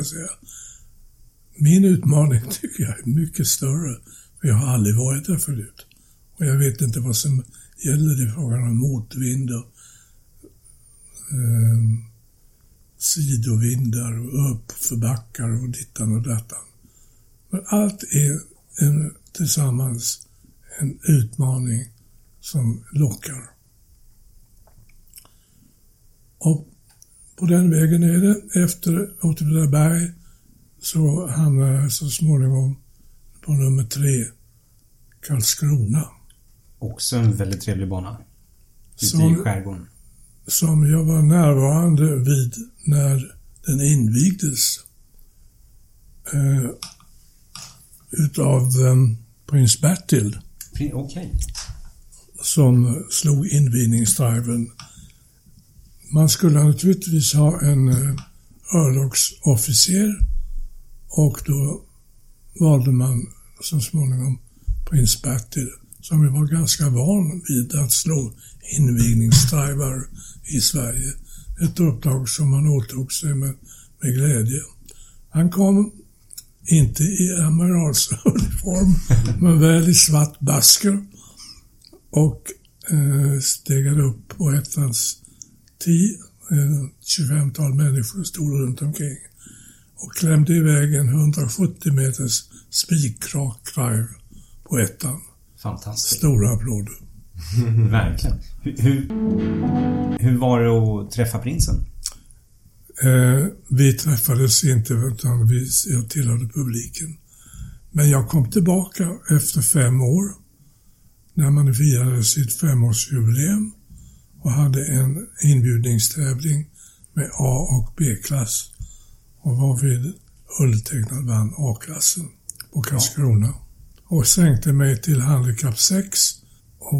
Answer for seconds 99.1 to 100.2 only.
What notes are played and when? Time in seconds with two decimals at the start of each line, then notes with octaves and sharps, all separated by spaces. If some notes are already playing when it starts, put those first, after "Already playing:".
Already playing: A3
99.26 G2 E3
99.63 G2 D3 B3
100.01 D3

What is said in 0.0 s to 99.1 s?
jag säga. Min utmaning tycker jag är mycket större, för jag har aldrig varit där förut. Och jag vet inte vad som gäller i frågan om motvind och eh, sidovindar och uppförbackar och dittan och dattan. Men allt är en, tillsammans en utmaning som lockar. Och på den vägen är det. Efter Åtvidaberg så hamnar jag så småningom på nummer tre, Karlskrona. Också en väldigt trevlig bana. Ute Som- i skärgården. som jag var närvarande vid när den invigdes eh, utav eh, prins Bertil Okej. som slog invigningsdriven. Man skulle naturligtvis ha en eh, örlogsofficer och då valde man så småningom prins Bertil som var ganska van vid att slå invigningsdrivar i Sverige. Ett uppdrag som han åtog sig med, med glädje. Han kom inte i amiralsuniform, men väl i svart basker och eh, stegade upp på ettans tee. Eh, 25-tal människor stod runt omkring och klämde iväg en 170 meters spikrak drive på ettan. Fantastiskt. Stora applåder. Verkligen. Hur,